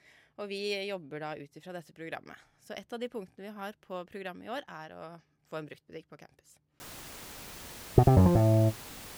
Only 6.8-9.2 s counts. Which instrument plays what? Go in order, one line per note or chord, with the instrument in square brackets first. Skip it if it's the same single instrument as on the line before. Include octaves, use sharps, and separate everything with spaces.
[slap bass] B2
C3
F#2
F3
A2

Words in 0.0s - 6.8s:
Og vi jobber da ut ifra dette programmet. Så et av de punktene vi har på programmet i år, er å få en bruktbutikk på campus.